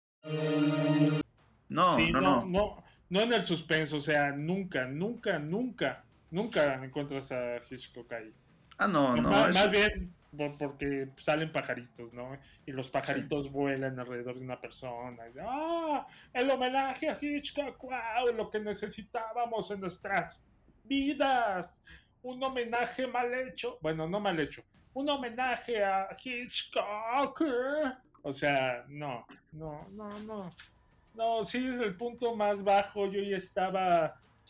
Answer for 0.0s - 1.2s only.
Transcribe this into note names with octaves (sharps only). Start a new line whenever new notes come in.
D3 D#3 D4 A#4 D#5 F6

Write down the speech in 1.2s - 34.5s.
No, Sí, no, no, no. en el suspenso, o sea, nunca, nunca, nunca, nunca encuentras a Hitchcock ahí. Ah, no, no. más, bien porque salen pajaritos, ¿no? Y los pajaritos vuelan alrededor de una persona. ¡Ah! El homenaje a Hitchcock, wow, lo que necesitábamos en nuestras vidas. Un homenaje mal hecho. Bueno, no mal hecho. Un homenaje a Hitchcock. O sea, no, no, no, no. No, sí, desde el punto más bajo yo ya estaba